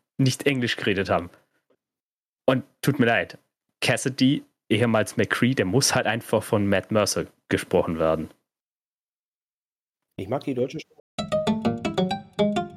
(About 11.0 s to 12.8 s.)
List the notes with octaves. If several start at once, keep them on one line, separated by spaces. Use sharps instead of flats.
E5
D#5
A3
A#2
E4
F#3
G5
G#3
F4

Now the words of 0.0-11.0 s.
nicht Englisch geredet haben. Und tut mir leid, Cassidy, ehemals McCree, der muss halt einfach von Matt Mercer gesprochen werden. Ich mag die deutsche Stimme.